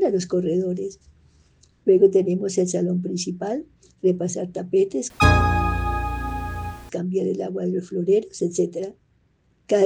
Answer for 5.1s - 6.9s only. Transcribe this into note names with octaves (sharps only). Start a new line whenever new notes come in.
A#1 F2 G#5 D#6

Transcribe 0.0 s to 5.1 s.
a los corredores. Luego tenemos el salón principal, repasar tapetes,